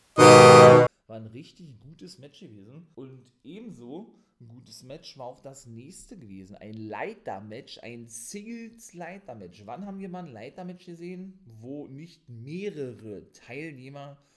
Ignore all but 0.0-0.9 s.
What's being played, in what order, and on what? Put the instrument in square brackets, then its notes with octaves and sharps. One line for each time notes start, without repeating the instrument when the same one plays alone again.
[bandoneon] G#2 [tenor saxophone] B2 [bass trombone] D#3 [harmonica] G4 D#5